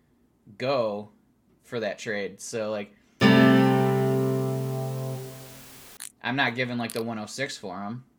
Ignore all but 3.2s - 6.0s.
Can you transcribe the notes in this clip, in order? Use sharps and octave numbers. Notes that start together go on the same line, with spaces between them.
C3 G3 A3 C4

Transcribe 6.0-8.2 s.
I'm not giving like the 106 for him.